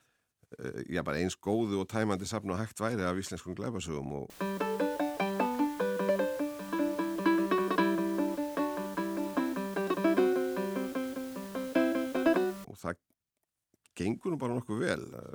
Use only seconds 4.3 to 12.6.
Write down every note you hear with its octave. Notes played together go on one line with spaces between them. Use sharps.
G3
G3 A4
D4 B4
D4 F#5
G3 G5
B3 A5
D4
G3 B4
G3
D5
D4 C5
D4
G3
E4
D4
G3 E4
G3
E4
G3
F#4
G3
F#4
G3 E4
G3
D4
D4
D4 F#4
G3
G3 E4
D4
C4 E4
G3
G3 G4
F#4
G3
E4
C4 F#4
C4
G3
C4
C4
C4
G3
C4
C4 E4
C4
C4 F#4
E4
G3 F#4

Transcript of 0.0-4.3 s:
uh, já bara eins góðu og tæmandi sapna og hægt væri af íslenskum glæpasögum og,